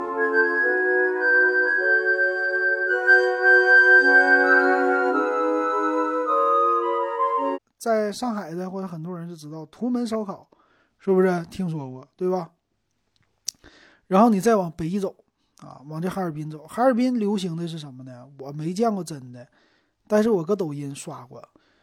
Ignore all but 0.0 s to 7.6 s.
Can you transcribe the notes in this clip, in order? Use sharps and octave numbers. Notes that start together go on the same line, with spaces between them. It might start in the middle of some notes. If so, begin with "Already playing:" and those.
Already playing: C#4 F4 A4
G#6
G6
G#6
D#4 F#4 B4
G#6
G6
G#6
F#4 A4 C#5 G6
F#4 B4 F#6
G6
G6
C#4 F#4 B4
E6
F6
D#4 G#4 B4 E6
F4 A#4 C#5 D#6
B5
A#5
C6
C#4 F#4 A4 C#5 A#5